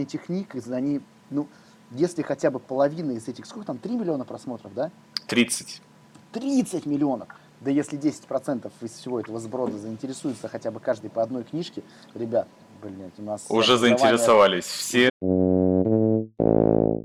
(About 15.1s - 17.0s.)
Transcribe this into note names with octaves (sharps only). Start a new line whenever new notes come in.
F#2
A2
A1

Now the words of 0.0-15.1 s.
и они, ну, если хотя бы половина из этих, сколько там, 3 миллиона просмотров, да? 30. 30 миллионов. Да если 10% из всего этого сброда заинтересуются хотя бы каждый по одной книжке, ребят, блядь, у нас... Уже заинтересовались. Все,